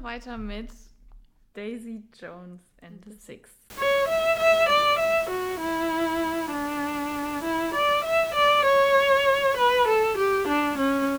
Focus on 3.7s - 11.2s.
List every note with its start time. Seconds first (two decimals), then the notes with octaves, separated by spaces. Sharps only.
3.78 C#5
4.08 E5
4.39 E5
4.69 D5
4.99 E5
5.30 F#4
5.61 E4
6.52 D4
7.43 E4
7.74 D5
8.05 E5
8.35 D5
8.65 C#5
9.57 B4
9.88 A4
10.18 G4
10.48 D4
10.78 C#4